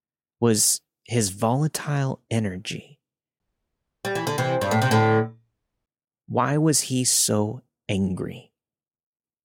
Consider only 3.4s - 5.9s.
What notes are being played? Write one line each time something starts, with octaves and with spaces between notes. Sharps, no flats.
G3
E3
D3
C3 E3
G2
A2
C3
A2 D3